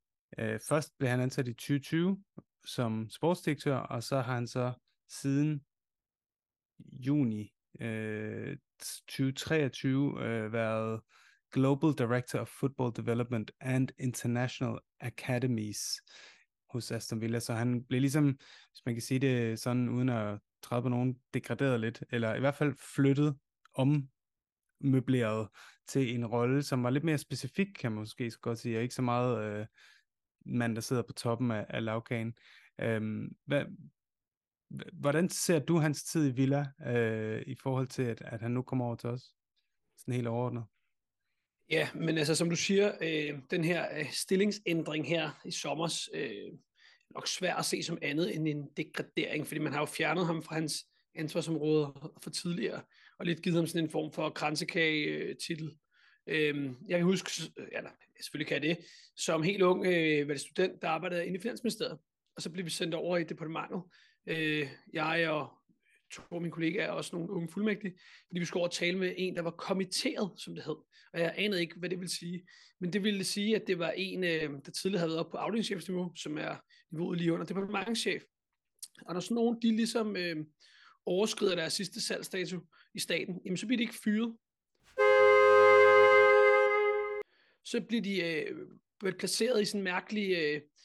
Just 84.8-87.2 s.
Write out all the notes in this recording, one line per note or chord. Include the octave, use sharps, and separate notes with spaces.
G#4 C5